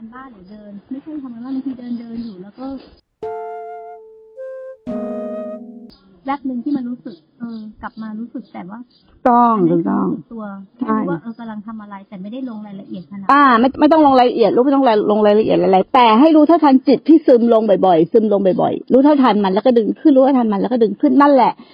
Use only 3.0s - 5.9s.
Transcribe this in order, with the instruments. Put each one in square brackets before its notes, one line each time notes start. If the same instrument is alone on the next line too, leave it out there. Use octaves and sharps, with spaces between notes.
[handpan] A4 [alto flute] F5
[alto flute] C5
[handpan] G#3 A#3 B3 [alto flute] D#5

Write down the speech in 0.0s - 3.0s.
บ้านหรือเดิน ไม่ใช่ทำงานบ้านบางทีเดินเดินอยู่ แล้วก็